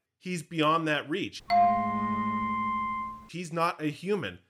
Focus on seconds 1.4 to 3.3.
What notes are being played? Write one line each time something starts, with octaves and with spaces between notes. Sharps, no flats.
A2 G#3 F5 C6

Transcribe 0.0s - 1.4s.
He's beyond that reach.